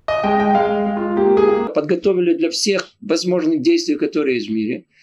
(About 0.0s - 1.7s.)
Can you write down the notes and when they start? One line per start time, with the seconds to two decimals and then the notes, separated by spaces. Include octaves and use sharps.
0.08 D#5
0.24 G#3 G5
0.40 G5
0.55 G#3 F5
0.86 G#3
0.97 F4
1.16 A#3 G4
1.37 G#4
1.48 A#3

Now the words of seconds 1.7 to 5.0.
подготовили для всех возможных действий, которые есть в мире.